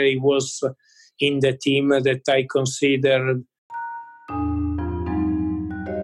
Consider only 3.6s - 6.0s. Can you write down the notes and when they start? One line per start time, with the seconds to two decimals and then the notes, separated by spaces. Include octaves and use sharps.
3.70 A#5 F#6
4.28 E2 A2 D4 D#6
4.78 G2 F3 C4 F4
5.06 F3 F#3 G#3 C4 D#4
5.71 G3 F#6
5.86 F#4 G4 C5 C#5 D#5 F5